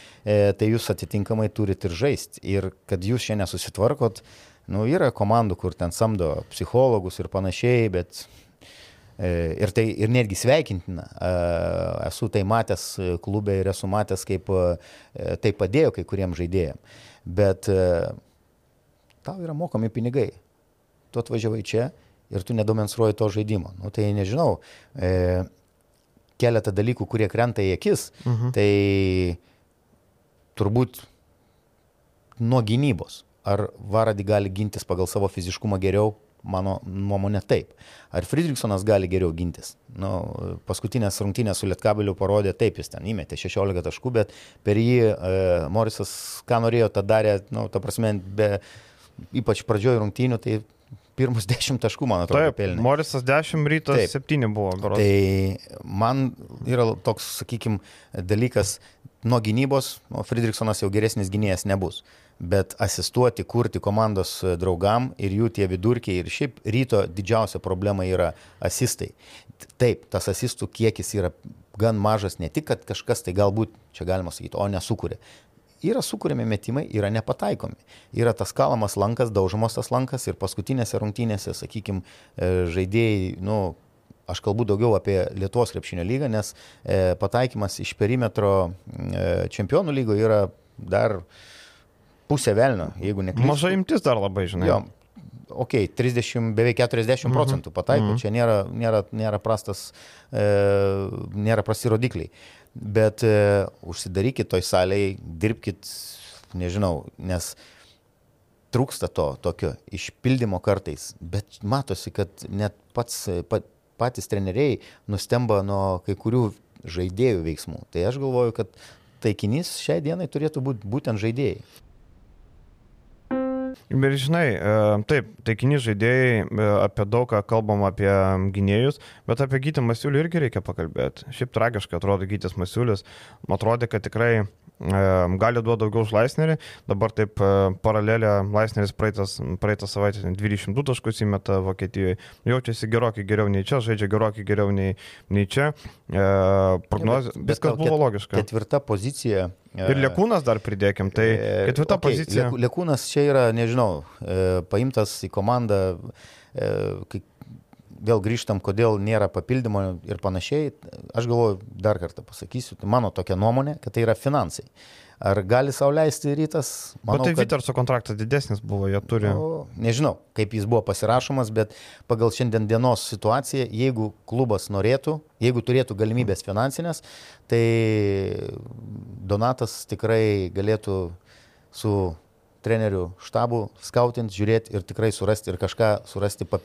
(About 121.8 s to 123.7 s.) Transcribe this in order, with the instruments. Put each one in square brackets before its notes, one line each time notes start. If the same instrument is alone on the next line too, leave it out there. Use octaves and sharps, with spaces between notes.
[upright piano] C4